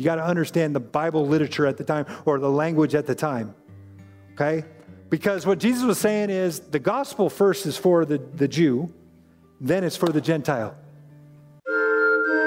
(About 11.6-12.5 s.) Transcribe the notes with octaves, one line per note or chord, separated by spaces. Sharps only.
D#4 A4 C5 F6
F6
D#4 A4 C5 G6